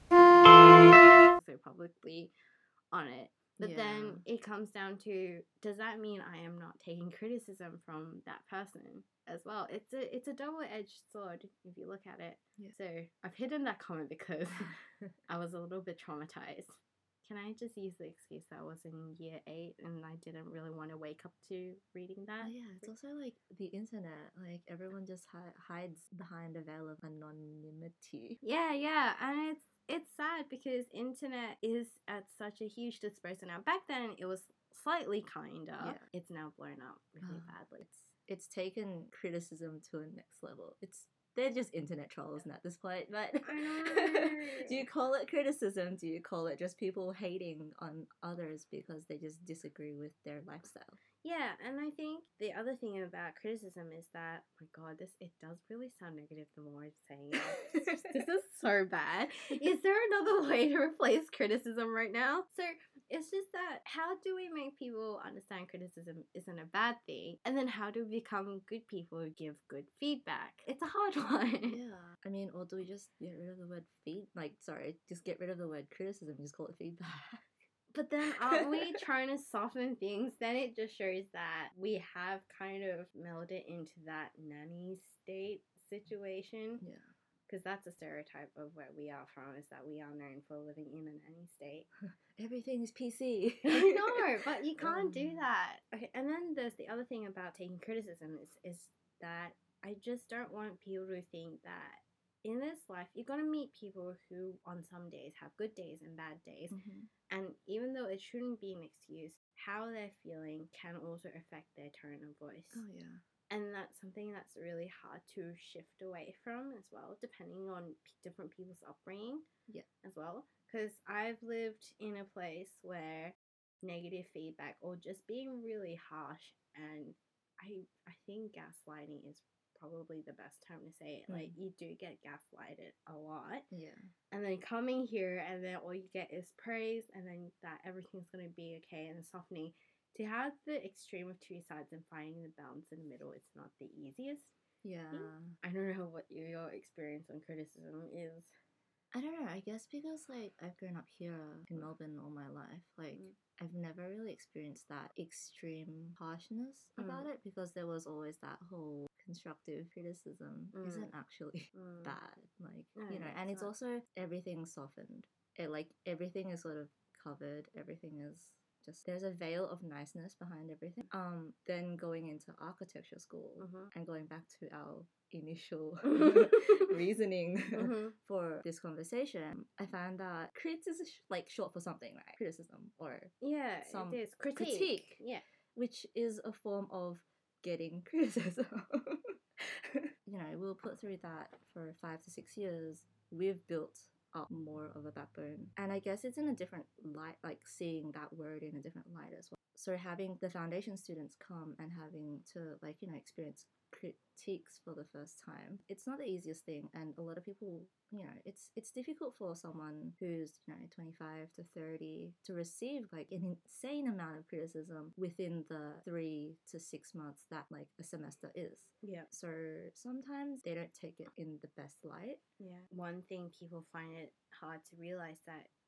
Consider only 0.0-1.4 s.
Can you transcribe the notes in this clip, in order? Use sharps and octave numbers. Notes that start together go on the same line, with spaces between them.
F4
E3 A4 C6
E5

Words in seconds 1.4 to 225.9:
so publicly on it. But Yeah. then it comes down to does that mean I am not taking criticism from that person as well? It's a it's a double edged sword if you look at it. Yeah. So I've hidden that comment because I was a little bit traumatized. Can I just use the excuse that I was in year eight and I didn't really want to wake up to reading Oh, that? yeah, it's also like the internet. Like everyone just hi- hides behind a veil of anonymity. Yeah, yeah, and it's it's sad because internet is at such a huge dispersal now. Back then, it was slightly kinder, Yeah. it's now blown up really Ah. badly. It's it's taken criticism to a next level. It's they're just internet trolls at this point, but do you call it criticism? Do you call it just people hating on others because they just disagree with their lifestyle? Yeah, and I think the other thing about criticism is that, my God, this it does really sound negative the more I'm saying it. Just- this is so bad. Is there another way to replace criticism right now? So it's just that how do we make people understand criticism isn't a bad thing? And then how do we become good people who give good feedback? It's a hard one. Yeah. I mean, or do we just get rid of the word feed? Like, sorry, just get rid of the word criticism. Just call it feedback. But then aren't we trying to soften things? Then it just shows that we have kind of melded into that nanny state situation. Yeah. Because that's a stereotype of where we are from, is that we are known for living in a nanny state. Everything is PC. I know, but you can't do Um. that. Okay, and then there's the other thing about taking criticism is is that I just don't want people to think that in this life you're gonna meet people who on some days have good days and bad days. Mhm. And even though it shouldn't be an excuse, how they're feeling can also affect their tone of voice. Oh yeah. And that's something that's really hard to shift away from as well, depending on p- different people's upbringing. Yeah. As well. Because I've lived in a place where negative feedback or just being really harsh, and I, I think gaslighting is probably the best time to say it. Mm. Like, you do get gaslighted a lot Yeah. and then coming here and then all you get is praise and then that everything's going to be okay and softening to have the extreme of two sides and finding the balance in the middle it's not the easiest Yeah. i don't know what your experience on criticism is I don't know. I guess because like I've grown up here in Melbourne all my life, like Mm. I've never really experienced that extreme harshness Mm. about it because there was always that whole constructive criticism Mm. isn't actually Mm. bad. Like No, you know, and it's not. also everything softened. It like everything is sort of covered. Everything is just there's a veil of niceness behind everything. Um, then going into architecture school Mhm. and going back to our initial Mhm. reasoning Mhm. for this conversation, I found that crit is sh- like short for something, right? Criticism or yeah Some it is critique. critique. yeah which is a form of getting criticism. you know, we'll put through that for five to six years. We've built up more of a backbone. And I guess it's in a different light, like seeing that word in a different light as well. So having the foundation students come and having to like, you know, experience critiques for the first time, it's not the easiest thing. And a lot of people you know it's it's difficult for someone who's you know 25 to 30 to receive like an insane amount of criticism within the three to six months that like a semester is yeah so sometimes they don't take it in the best light yeah one thing people find it hard to realize that